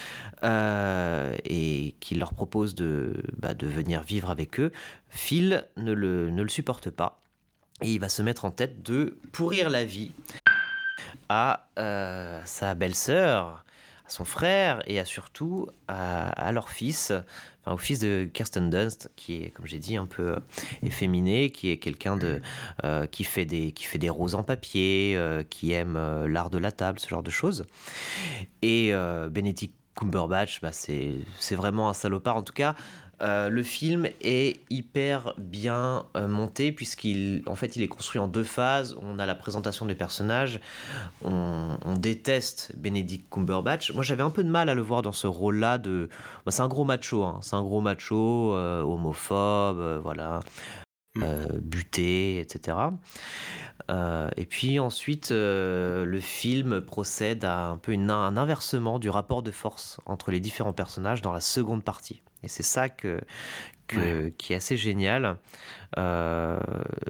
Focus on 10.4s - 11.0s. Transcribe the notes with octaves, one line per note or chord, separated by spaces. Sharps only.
G6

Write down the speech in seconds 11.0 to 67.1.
à euh, sa belle-sœur, à son frère et à surtout à, leur fils, enfin au fils de Kirsten Dunst, qui est, comme j'ai dit, un peu efféminé, qui est quelqu'un de euh, qui fait des qui fait des roses en papier, qui aime l'art de la table, ce genre de choses. Et Benedict Cumberbatch, bah c'est vraiment un salopard. En tout cas, euh, le film est hyper bien euh, monté puisqu'il en fait il est construit en deux phases. On a la présentation des personnages. On, déteste Benedict Cumberbatch. Moi j'avais un peu de mal à le voir dans ce rôle-là de. Bah, c'est un gros macho. Hein. C'est un gros macho euh, homophobe, voilà, mm. buté, etc. Euh, et puis ensuite, euh, le film procède à un peu un inversement du rapport de force entre les différents personnages dans la seconde partie. Et c'est ça que, qui est assez génial. Euh,